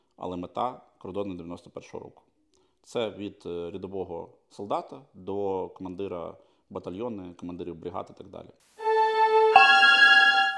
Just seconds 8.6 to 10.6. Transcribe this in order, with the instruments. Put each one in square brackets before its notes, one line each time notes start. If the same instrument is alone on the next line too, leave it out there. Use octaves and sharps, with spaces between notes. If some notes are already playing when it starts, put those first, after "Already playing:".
[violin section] A4 A5
[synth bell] G5 [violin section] F6 G#6